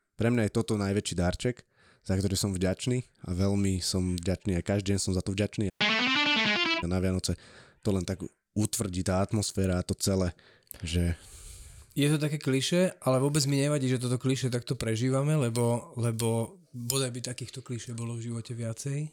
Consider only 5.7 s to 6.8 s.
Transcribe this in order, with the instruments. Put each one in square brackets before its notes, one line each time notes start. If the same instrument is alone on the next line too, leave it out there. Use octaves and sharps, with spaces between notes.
[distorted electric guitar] G#3
A3
B3
C4
D4
D4
A3
G#3
F4
E4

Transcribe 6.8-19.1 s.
a na Vianoce to len tak utvrdí tá atmosféra a to celé, že Je to také kliše, ale vôbec mi nevadí, že toto kliše takto prežívame, lebo, lebo bodaj by takýchto kliše bolo v živote viacej.